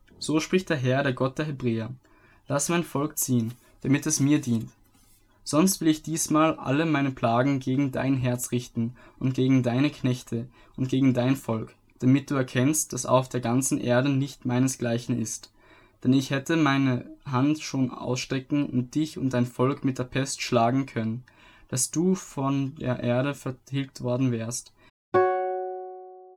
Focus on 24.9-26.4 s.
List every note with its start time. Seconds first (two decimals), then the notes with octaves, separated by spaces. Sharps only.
25.14 F#4 C#5